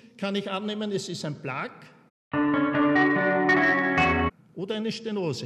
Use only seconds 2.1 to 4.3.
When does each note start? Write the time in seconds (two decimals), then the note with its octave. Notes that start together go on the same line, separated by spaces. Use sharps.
2.33 D3 D4
2.54 C#4
2.74 D3 D4
2.95 F#4
3.16 F#3 D4
3.49 F#4
3.56 C#4 E4
3.97 E2 F#4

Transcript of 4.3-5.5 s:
oder eine Stenose.